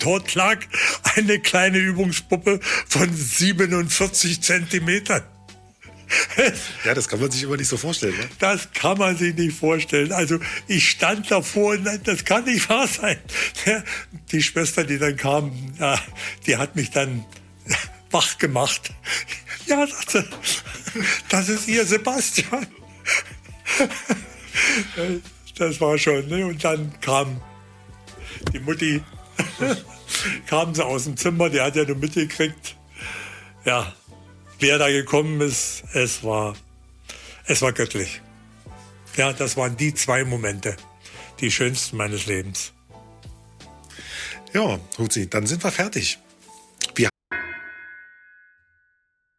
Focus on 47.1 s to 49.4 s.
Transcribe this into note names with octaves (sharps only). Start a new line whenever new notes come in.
F#6 G#6 A#6 C7 D#7